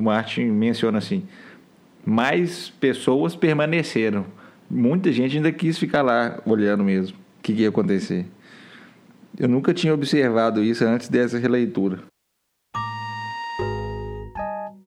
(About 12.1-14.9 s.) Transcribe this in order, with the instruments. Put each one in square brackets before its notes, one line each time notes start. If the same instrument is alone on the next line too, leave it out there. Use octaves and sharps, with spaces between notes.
[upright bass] A2 G#3 [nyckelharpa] A#5 [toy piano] D6
[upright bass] G#1 [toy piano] F#4 B4 [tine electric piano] G#4
[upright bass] G3 B3 [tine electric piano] D#5 G#5 A5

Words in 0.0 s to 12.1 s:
Martin menciona assim: mais pessoas permaneceram. Muita gente ainda quis ficar lá olhando mesmo o que, que ia acontecer. Eu nunca tinha observado isso antes dessa releitura.